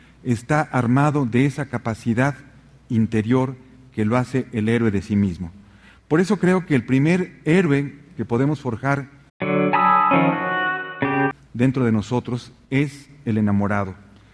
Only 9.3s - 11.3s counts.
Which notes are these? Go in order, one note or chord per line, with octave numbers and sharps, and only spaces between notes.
D3 F#3
G#5 A5 B5 D#6 E6
D#3 F3 C#4
F#4
C#3 G4